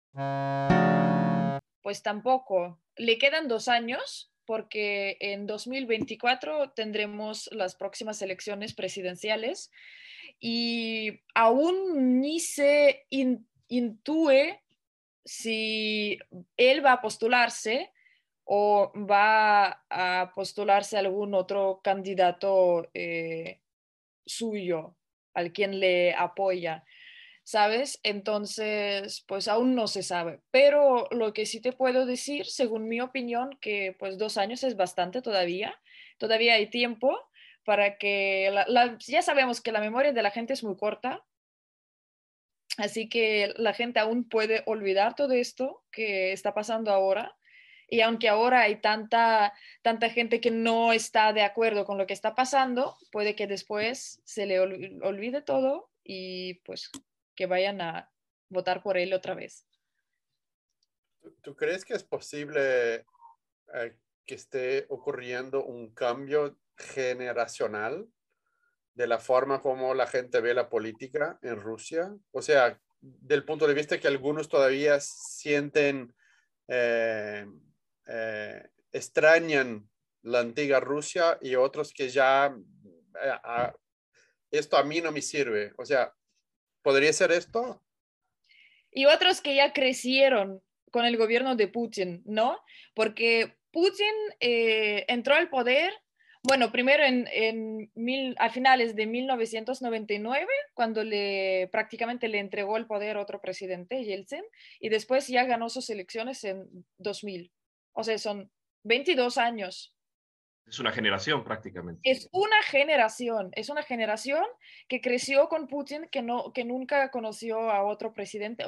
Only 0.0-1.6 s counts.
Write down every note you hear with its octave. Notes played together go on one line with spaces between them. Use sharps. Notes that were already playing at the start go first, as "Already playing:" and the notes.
C#3
D#3 F3 A3 D4 F#4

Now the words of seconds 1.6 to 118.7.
Pues tampoco. Le quedan dos años porque en 2024 tendremos las próximas elecciones presidenciales y aún ni se intúe si él va a postularse o va a postularse algún otro candidato eh, suyo, al quien le apoya. ¿sabes? Entonces, pues aún no se sabe. Pero lo que sí te puedo decir, según mi opinión, que pues dos años es bastante todavía. Todavía hay tiempo para que, ya sabemos que la memoria de la gente es muy corta. Así que la gente aún puede olvidar todo esto que está pasando ahora. Y aunque ahora hay tanta, tanta gente que no está de acuerdo con lo que está pasando, puede que después se le olvide todo y pues que vayan a votar por él otra vez. ¿Tú crees que es posible eh, que esté ocurriendo un cambio generacional de la forma como la gente ve la política en Rusia? O sea, del punto de vista que algunos todavía sienten, eh, eh, extrañan la antigua Rusia y otros que ya, esto a mí no me sirve. O sea, ¿Podría ser esto? Y otros que ya crecieron con el gobierno de Putin, ¿no? Porque Putin eh, entró al poder, bueno, primero en, mil, a finales de 1999, cuando le prácticamente le entregó el poder otro presidente, Yeltsin, y después ya ganó sus elecciones en 2000. O sea, son 22 años es una generación prácticamente. Es una generación, es una generación que creció con Putin, que, no, que nunca conoció a otro presidente.